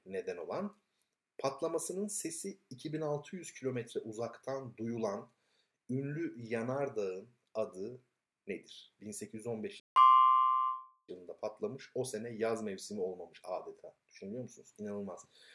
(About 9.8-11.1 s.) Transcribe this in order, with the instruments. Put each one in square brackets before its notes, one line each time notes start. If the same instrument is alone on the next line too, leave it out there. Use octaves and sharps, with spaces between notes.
[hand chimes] C6 D6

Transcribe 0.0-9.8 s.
neden olan patlamasının sesi 2600 kilometre uzaktan duyulan ünlü yanardağın adı nedir? 1815